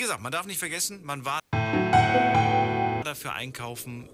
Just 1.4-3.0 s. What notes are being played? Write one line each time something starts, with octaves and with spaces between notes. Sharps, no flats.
A2
F#3
A2 F#5
B3
A2 G5